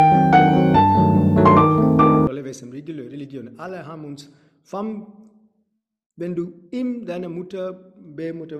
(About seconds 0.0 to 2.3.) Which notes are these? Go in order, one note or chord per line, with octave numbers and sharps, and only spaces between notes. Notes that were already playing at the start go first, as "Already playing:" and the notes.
Already playing: D#3 G5
F#3 C4
D#3 F#5
F#3 C4
G2 A5
D#3 F#3 A3
G2
D#3 F#3 A3
C6
D#3 D6
A3 C4
D#3 D6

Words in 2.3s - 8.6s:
Rolle, wessen Religion. Alle haben uns vom, wenn du in deiner Mutter, Mutter,